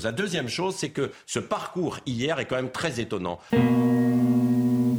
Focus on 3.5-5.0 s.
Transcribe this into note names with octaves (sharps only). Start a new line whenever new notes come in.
B2 A#3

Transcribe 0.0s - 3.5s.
La deuxième chose, c'est que ce parcours hier est quand même très étonnant.